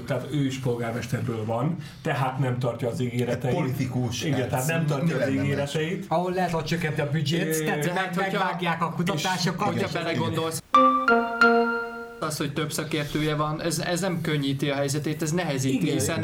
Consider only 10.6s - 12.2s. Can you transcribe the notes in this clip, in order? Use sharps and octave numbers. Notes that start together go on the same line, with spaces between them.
C4 D6
A#3 F6
A#3 F6